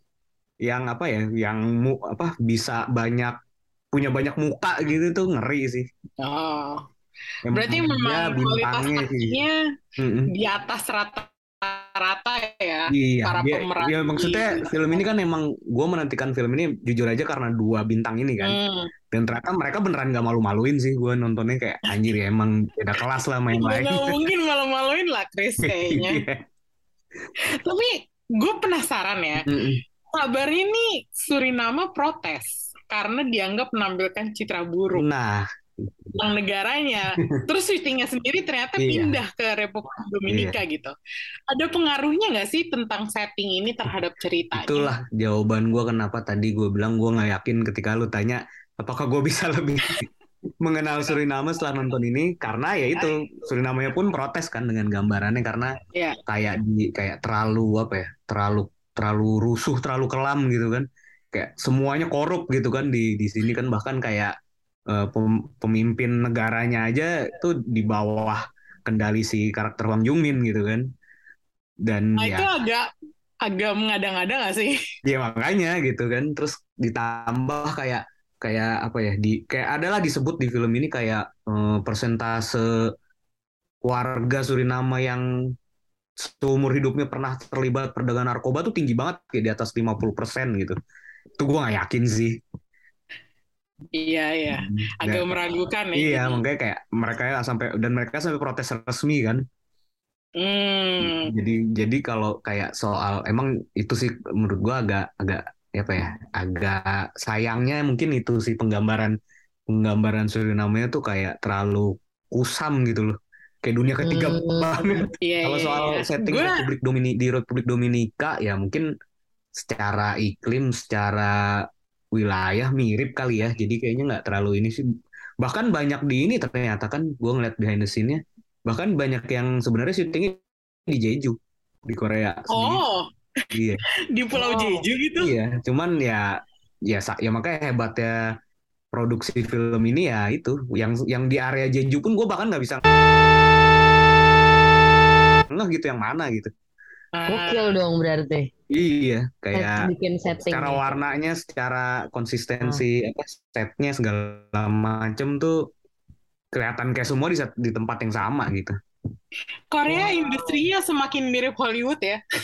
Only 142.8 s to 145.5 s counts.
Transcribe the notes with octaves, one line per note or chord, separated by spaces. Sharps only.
D#2 A4 A5 E6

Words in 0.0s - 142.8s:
yang apa ya, yang mu, apa bisa banyak punya banyak muka gitu tuh ngeri sih. Oh. Berarti memang kualitas bintangnya sih. di atas rata-rata ya. Iya, para dia, pemeran ya maksudnya di- film ini kan emang gue menantikan film ini jujur aja karena dua bintang ini kan. Hmm. Dan ternyata mereka beneran gak malu-maluin sih gue nontonnya kayak anjir ya emang beda kelas lah main lain. nggak mungkin malu-maluin lah Chris kayaknya. Iya. Tapi gue penasaran ya. Kabarnya nih Suriname protes karena dianggap menampilkan citra buruk Nah, tentang negaranya. Terus syutingnya sendiri ternyata Iya. pindah ke Republik Dominika gitu. Ada pengaruhnya nggak sih tentang setting ini terhadap ceritanya? itulah jawaban gue kenapa tadi gue bilang gue nggak yakin ketika lu tanya apakah gue bisa lebih mengenal Suriname setelah nonton ini karena ya itu Surinamenya pun protes kan dengan gambarannya karena Iya. kayak di kayak terlalu apa ya terlalu terlalu rusuh terlalu kelam gitu kan kayak semuanya korup gitu kan di di sini kan bahkan kayak eh, pem- pemimpin negaranya aja tuh di bawah kendali si karakter Wang Jungmin gitu kan dan Nah ya itu agak agak mengada-ngada nggak sih? Ya makanya gitu kan. Terus ditambah kayak kayak apa ya di kayak adalah disebut di film ini kayak eh, persentase warga Suriname yang seumur hidupnya pernah terlibat perdagangan narkoba tuh tinggi banget kayak di atas 50% gitu. Itu gue gak yakin sih. Iya iya. Agak Dan- meragukan ya. iya, jadi. makanya kayak mereka ya sampai dan mereka sampai protes resmi kan. Hmm. Jadi jadi kalau kayak soal emang itu sih menurut gua agak agak apa ya agak sayangnya mungkin itu sih penggambaran penggambaran Suriname tuh kayak terlalu kusam gitu loh kayak dunia ketiga Hmm. banget. Iya, Kalau iya, soal iya. setting Gua- Republik Domini di Republik Dominika ya mungkin secara iklim secara wilayah mirip kali ya jadi kayaknya nggak terlalu ini sih bahkan banyak di ini ternyata kan gue ngeliat behind the scene-nya bahkan banyak yang sebenarnya syutingnya di Jeju di Korea sendiri. Oh, iya di Pulau Oh. Jeju gitu. iya cuman ya ya ya makanya hebatnya produksi film ini ya itu yang yang di area Jeju pun gue bahkan nggak bisa